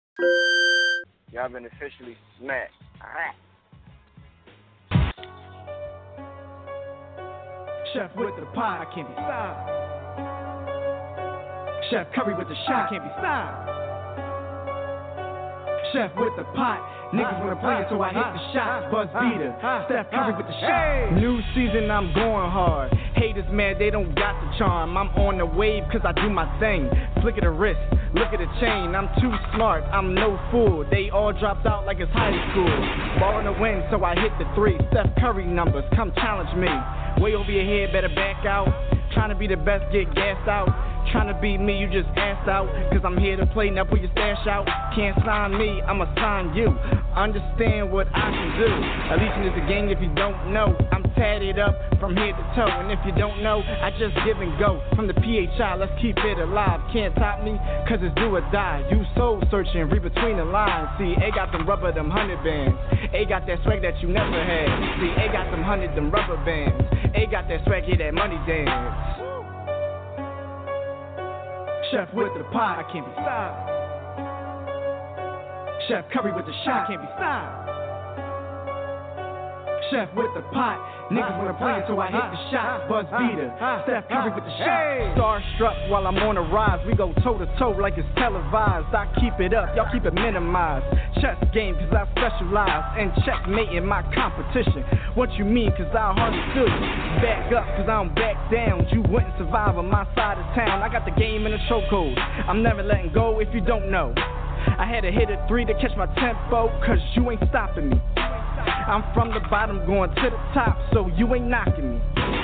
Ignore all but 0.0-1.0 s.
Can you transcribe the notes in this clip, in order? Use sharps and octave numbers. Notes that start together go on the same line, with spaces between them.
F4 C5 G6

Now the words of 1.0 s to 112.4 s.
y'all been officially smacked. All right. Chef with the pie can't be stopped. Chef Curry with the shot can't be stopped. Chef with the pot, niggas wanna play it so I hit the shot. Buzz beater, Steph Curry with the shot. New season, I'm going hard. Haters mad, they don't got the charm. I'm on the wave cause I do my thing. Flick of the wrist, look at the chain. I'm too smart, I'm no fool. They all dropped out like it's high school. Ball in the wind, so I hit the three. Steph Curry numbers, come challenge me. Way over your head, better back out. Trying to be the best, get gassed out. Trying to beat me, you just ass out. Cause I'm here to play, now put your stash out. Can't sign me, I'ma sign you. Understand what I can do. Allegiant is a game, if you don't know. I'm tatted up from head to toe. And if you don't know, I just give and go. From the PHI, let's keep it alive. Can't top me, cause it's do or die. You soul searching, read between the lines. See, A got them rubber, them hundred bands. A got that swag that you never had. See, A got them hundred, them rubber bands. A got that swag, yeah, that money dance. Chef with the pot I can't be stopped. Chef Curry with the shot I can't be stopped. Chef with the pot, niggas wanna play it so I hit the shot. Buzz beater, Steph Curry with the shot. Starstruck while I'm on a rise. We go toe to toe like it's televised. I keep it up, y'all keep it minimized. Chess game, cause I specialize in checkmating my competition. What you mean, cause I hardly feel you. Back up, cause I don't back down. You wouldn't survive on my side of town. I got the game in a chokehold. I'm never letting go if you don't know. I had to hit a three to catch my tempo, cause you ain't stopping me. I'm from the bottom going to the top, so you ain't knocking me.